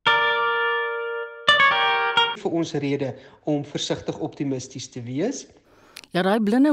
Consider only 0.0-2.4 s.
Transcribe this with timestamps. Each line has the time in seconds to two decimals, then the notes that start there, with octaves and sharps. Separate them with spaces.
0.07 A#4 D5
1.49 D5
1.60 C#5
1.71 G4 A#4
2.17 A#4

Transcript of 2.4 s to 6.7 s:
vir ons rede om versigtig optimisties te wees. Ja, daai blinde